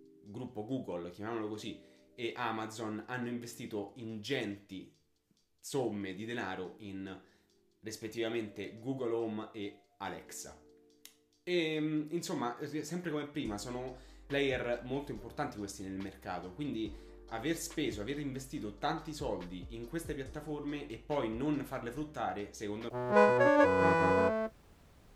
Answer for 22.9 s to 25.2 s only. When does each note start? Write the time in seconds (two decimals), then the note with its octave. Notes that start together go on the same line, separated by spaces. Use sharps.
22.92 B2
23.10 G#3
23.16 B4
23.28 B2
23.39 C#5
23.45 D4
23.60 C#5
23.63 F#2 B4
23.81 E3
23.99 F#2
24.17 A3